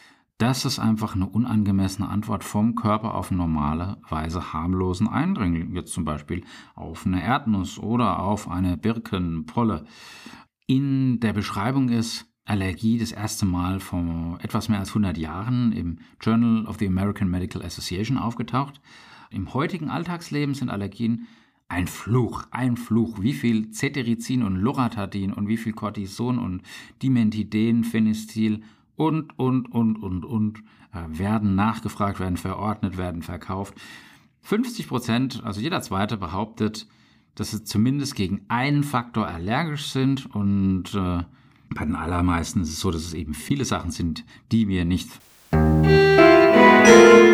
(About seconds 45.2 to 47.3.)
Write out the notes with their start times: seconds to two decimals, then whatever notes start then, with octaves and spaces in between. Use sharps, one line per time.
45.53 D#2
45.85 G4
46.18 E4 F4
46.53 G#3 B3 F#4 B4
46.85 A3 B3 F4 A4 A#4 G#5